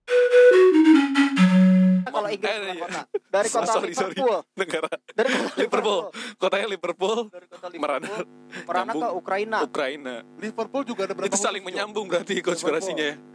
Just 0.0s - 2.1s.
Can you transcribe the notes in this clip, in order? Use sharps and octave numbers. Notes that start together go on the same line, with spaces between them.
B4
B4
F#4
D#4
D#4
C#4
C#4
F#3
F#3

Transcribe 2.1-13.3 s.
Sama- kalau Inggris bukan iya. kota. Dari kota sorry sorry Liverpool. negara Dari kota Liverpool kotanya Liverpool Dari kota Merana. Liverpool. Merana ke Nyambung. Ukraina. Ukraina Liverpool juga ada berapa itu saling menyambung berarti konspirasinya